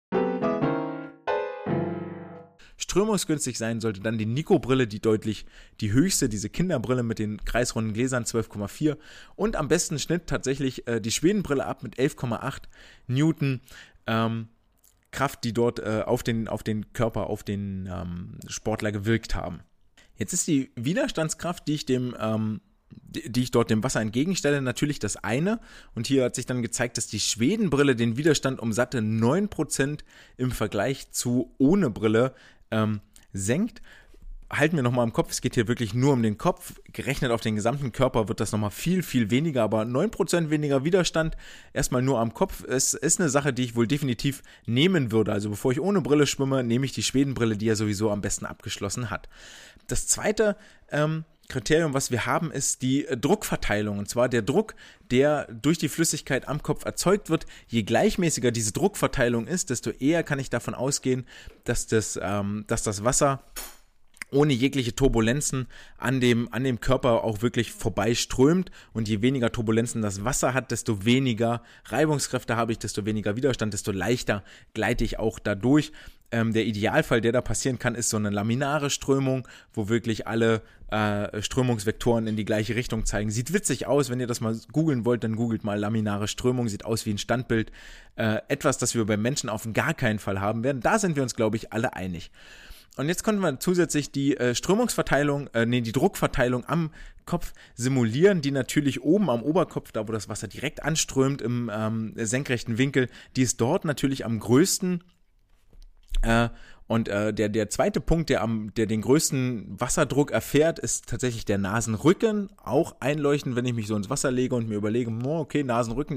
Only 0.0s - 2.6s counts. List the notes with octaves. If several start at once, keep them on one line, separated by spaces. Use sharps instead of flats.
F#3 B3 C4 G4 A4 B4
E3 G#3 B3 E5 D6 D#6
D#3 C#4 E4 A#4 C5
G#4 B4 C5 D5 A5
G2 D3 E3 F3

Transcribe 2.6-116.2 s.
strömungsgünstig sein sollte. Dann die Nico-Brille, die deutlich die höchste, diese Kinderbrille mit den kreisrunden Gläsern 12,4 und am besten Schnitt tatsächlich äh, die Schwedenbrille ab mit 11,8 Newton ähm, Kraft, die dort äh, auf, den, auf den Körper, auf den ähm, Sportler gewirkt haben. Jetzt ist die Widerstandskraft, die ich dem ähm, die, ich dort dem Wasser entgegenstelle, natürlich das eine. Und hier hat sich dann gezeigt, dass die Schwedenbrille den Widerstand um satte 9% im Vergleich zu ohne Brille ähm, senkt halten wir nochmal im Kopf, es geht hier wirklich nur um den Kopf. Gerechnet auf den gesamten Körper wird das nochmal viel, viel weniger, aber neun Prozent weniger Widerstand, erstmal nur am Kopf. Es ist eine Sache, die ich wohl definitiv nehmen würde. Also bevor ich ohne Brille schwimme, nehme ich die Schwedenbrille, die er sowieso am besten abgeschlossen hat. Das zweite ähm, Kriterium, was wir haben, ist die Druckverteilung. Und zwar der Druck, der durch die Flüssigkeit am Kopf erzeugt wird. Je gleichmäßiger diese Druckverteilung ist, desto eher kann ich davon ausgehen, dass das, ähm, dass das Wasser ohne jegliche Turbulenzen an dem, an dem Körper auch wirklich vorbeiströmt. Und je weniger Turbulenzen das Wasser hat, desto weniger Reibungskräfte habe ich, desto weniger Widerstand, desto leichter gleite ich auch dadurch. Ähm, der Idealfall, der da passieren kann, ist so eine laminare Strömung, wo wirklich alle äh, Strömungsvektoren in die gleiche Richtung zeigen. Sieht witzig aus, wenn ihr das mal googeln wollt, dann googelt mal laminare Strömung, sieht aus wie ein Standbild. Äh, etwas, das wir beim Menschen auf gar keinen Fall haben werden. Da sind wir uns, glaube ich, alle einig. Und jetzt konnten wir zusätzlich die äh, Strömungsverteilung, äh, nee, die Druckverteilung am Kopf simulieren, die natürlich oben am Oberkopf, da wo das Wasser direkt anströmt im ähm, senkrechten Winkel, die ist dort natürlich am größten. Äh, und äh, der, der zweite Punkt, der, am, der den größten Wasserdruck erfährt, ist tatsächlich der Nasenrücken. Auch einleuchten, wenn ich mich so ins Wasser lege und mir überlege, oh, okay, Nasenrücken,